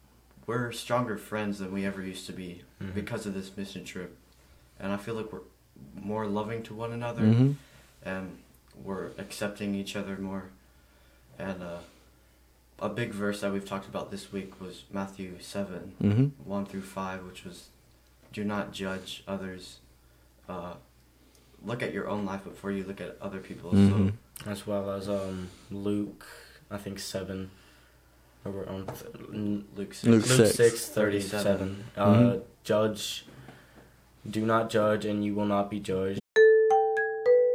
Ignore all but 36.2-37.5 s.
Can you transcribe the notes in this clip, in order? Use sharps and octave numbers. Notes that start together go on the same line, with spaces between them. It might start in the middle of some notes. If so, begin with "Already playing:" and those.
A4
G5
G#6
B4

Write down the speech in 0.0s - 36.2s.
we're stronger friends than we ever used to be Mhm. because of this mission trip. And I feel like we're more loving to one another Mm-hmm. and we're accepting each other more. And uh, a big verse that we've talked about this week was Matthew 7 Mm-hmm. 1 through 5, which was do not judge others. Uh, look at your own life before you look at other people's. Mhm. So as well as um, Luke, I think seven, over on th- Luke 6. Luke Luke six. six thirty seven. Uh, Mhm. Judge, do not judge, and you will not be judged.